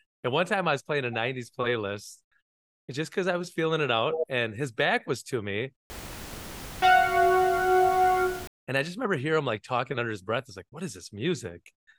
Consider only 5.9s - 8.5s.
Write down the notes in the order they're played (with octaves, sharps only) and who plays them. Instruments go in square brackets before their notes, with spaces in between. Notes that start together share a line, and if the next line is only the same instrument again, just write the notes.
[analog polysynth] F#4 F5 F#5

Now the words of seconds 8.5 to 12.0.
And I just remember hearing him like talking under his breath. It's like, what is this music?